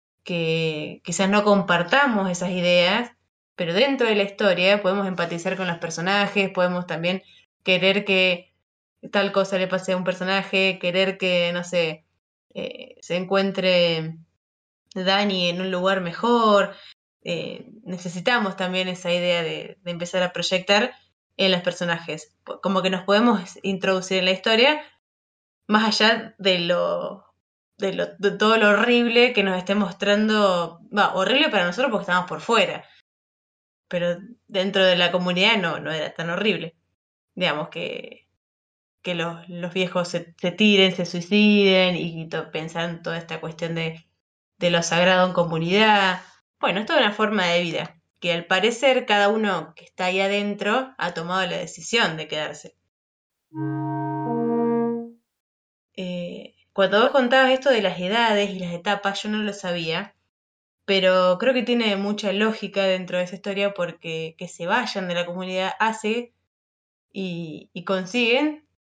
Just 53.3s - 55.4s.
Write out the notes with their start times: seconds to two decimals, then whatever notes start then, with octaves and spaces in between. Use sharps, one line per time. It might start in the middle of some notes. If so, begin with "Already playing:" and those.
53.54 C#3 D#4
54.27 A#3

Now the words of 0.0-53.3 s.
que quizás no compartamos esas ideas, pero dentro de la historia podemos empatizar con los personajes, podemos también querer que tal cosa le pase a un personaje, querer que, no sé, eh, se encuentre Dani en un lugar mejor. Eh, necesitamos también esa idea de, empezar a proyectar en los personajes. Como que nos podemos introducir en la historia más allá de lo de, lo, de todo lo horrible que nos esté mostrando, va, horrible para nosotros porque estamos por fuera, pero dentro de la comunidad no, no era tan horrible. Digamos que, que los, los viejos se, tiren, se suiciden y pensan toda esta cuestión de, de lo sagrado en comunidad. Bueno, es toda una forma de vida, que al parecer cada uno que está ahí adentro ha tomado la decisión de quedarse.